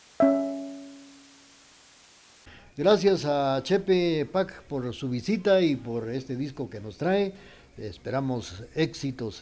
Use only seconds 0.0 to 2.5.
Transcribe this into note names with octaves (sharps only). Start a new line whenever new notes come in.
C#4 E5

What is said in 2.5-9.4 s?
Gracias a Chepe Pac por su visita y por este disco que nos trae. Esperamos éxitos